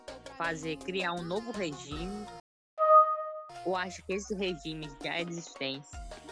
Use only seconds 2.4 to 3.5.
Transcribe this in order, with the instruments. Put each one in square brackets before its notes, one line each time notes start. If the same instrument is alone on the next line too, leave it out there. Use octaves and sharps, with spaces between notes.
[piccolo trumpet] D#5